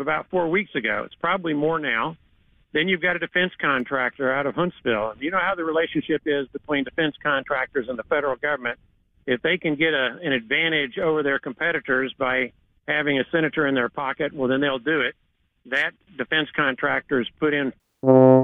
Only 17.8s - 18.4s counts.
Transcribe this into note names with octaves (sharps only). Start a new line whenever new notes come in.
C3